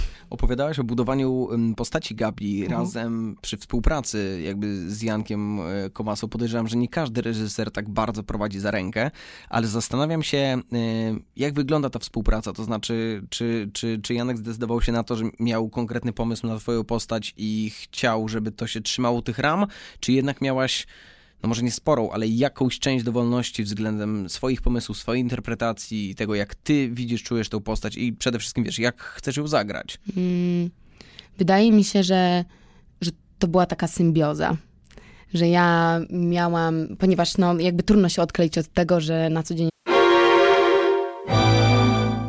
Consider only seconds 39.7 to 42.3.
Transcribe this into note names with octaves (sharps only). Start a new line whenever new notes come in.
F4 G4 A#4 C#5
A1 A2 B3 G5 D6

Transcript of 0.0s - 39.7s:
opowiadałaś o budowaniu postaci Gabi mhm. razem przy współpracy jakby z Jankiem e, Komasą. Podejrzewam, że nie każdy reżyser tak bardzo prowadzi za rękę, ale zastanawiam się, e, jak wygląda ta współpraca. To znaczy, czy, czy, czy Janek zdecydował się na to, że miał konkretny pomysł na twoją postać i chciał, żeby to się trzymało tych ram, czy jednak miałaś no może nie sporą, ale jakąś część dowolności względem swoich pomysłów, swojej interpretacji i tego, jak ty widzisz, czujesz tę postać i przede wszystkim, wiesz, jak chcesz ją zagrać? Hmm, wydaje mi się, że, że to była taka symbioza. Że ja miałam, ponieważ no, jakby trudno się odkleić od tego, że na co dzień